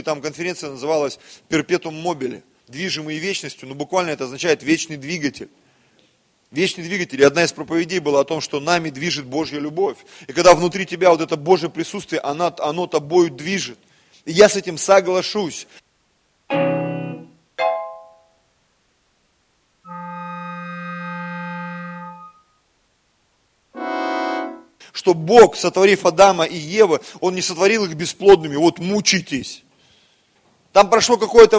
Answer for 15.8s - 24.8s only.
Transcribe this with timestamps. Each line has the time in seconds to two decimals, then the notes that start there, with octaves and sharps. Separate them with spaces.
16.50 C3 E3 B3 D4 C#5 G#5
17.59 C5 E5 F#5 G#5 C6
19.87 F3 D#6
23.75 B3 C#4 D#4 E4 F#4 C5